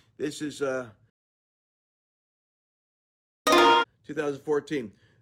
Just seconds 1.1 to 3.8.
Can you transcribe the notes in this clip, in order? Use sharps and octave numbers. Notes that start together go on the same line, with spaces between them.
D#5
F4
A#4